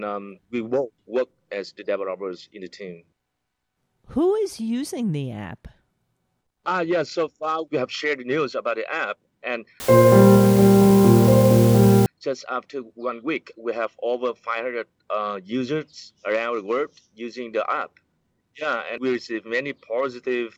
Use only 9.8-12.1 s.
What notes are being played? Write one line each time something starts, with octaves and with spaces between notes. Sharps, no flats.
A#2 C5
G3
G3
G3
G3
A#2
G3 C5
A#2
G3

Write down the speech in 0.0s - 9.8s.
um, we both work as the developers in the team. Who is using the app? Ah, yeah. So far, we have shared news about the app, and